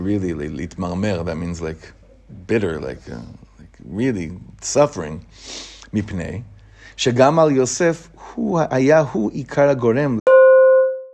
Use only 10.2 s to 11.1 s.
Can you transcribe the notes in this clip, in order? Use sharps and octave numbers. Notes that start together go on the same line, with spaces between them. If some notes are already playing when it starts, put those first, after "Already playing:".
C5